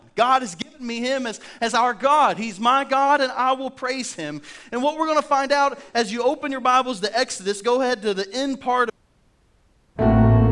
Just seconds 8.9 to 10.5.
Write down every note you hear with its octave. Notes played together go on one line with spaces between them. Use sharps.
A1 A2 A3 A#3 C4 F#4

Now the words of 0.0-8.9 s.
God has given me him as, as our God. He's my God, and I will praise him. And what we're going to find out as you open your Bibles to Exodus, go ahead to the end part